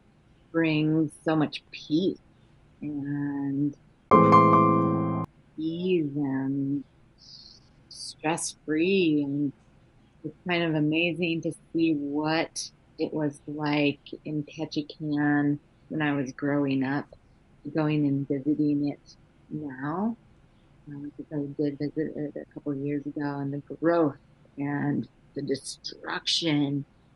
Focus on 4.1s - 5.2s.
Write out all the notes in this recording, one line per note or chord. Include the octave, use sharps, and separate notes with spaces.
A2 E3 G#3 C4 C6 D6
C6 D6
C6 D6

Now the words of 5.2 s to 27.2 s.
ease and stress free. And it's kind of amazing to see what it was like in Ketchikan when I was growing up, going and visiting it now. Um, I did visit it a couple of years ago, and the growth and the destruction